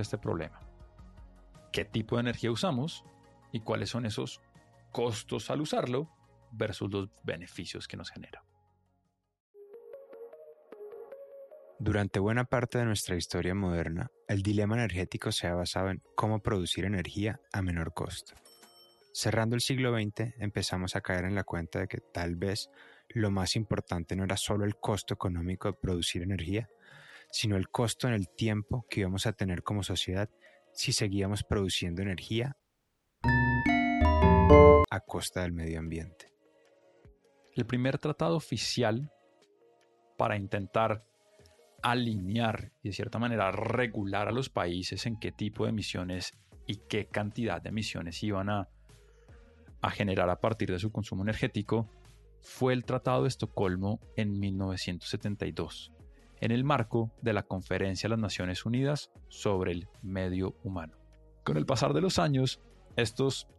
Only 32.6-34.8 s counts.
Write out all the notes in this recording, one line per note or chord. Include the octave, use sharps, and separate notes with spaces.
C#2 B2 A#5 A6
B3 D4 F5 C#7
D#2 D#5 B5
F#2 A#2 F3 G4 A5
D#2 D3 C6 C7